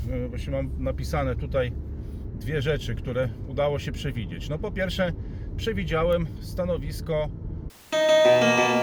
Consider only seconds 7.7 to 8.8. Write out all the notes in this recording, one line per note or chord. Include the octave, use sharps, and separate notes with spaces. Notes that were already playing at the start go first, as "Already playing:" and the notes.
D#4
D#4
B2
A#3
B2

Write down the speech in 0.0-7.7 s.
e, właśnie mam napisane tutaj dwie rzeczy, które udało się przewidzieć. No po pierwsze, przewidziałem stanowisko